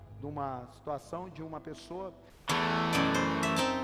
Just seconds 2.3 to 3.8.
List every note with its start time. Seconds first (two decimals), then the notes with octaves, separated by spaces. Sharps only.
2.49 E2 E3 A3
2.93 F#2 B2 D5
3.14 C5
3.43 E5
3.56 C4 D#4 A5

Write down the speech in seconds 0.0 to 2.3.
de uma situação de uma pessoa